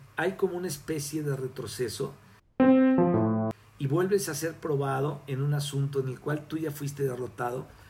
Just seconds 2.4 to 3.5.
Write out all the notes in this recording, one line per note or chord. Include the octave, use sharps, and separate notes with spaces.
C4
F3
A2